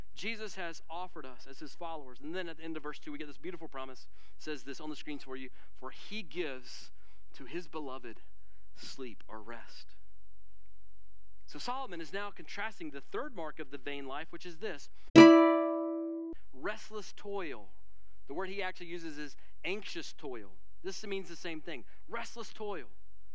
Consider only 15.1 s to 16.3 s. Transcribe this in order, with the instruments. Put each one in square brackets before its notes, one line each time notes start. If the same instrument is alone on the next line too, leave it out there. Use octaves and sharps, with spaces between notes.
[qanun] E4 D5 B5